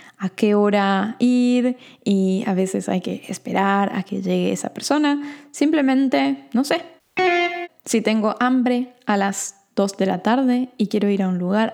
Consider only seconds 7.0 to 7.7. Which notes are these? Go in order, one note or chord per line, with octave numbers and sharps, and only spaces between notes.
F#4
F4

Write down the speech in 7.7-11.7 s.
si tengo hambre a las 2 de la tarde y quiero ir a un lugar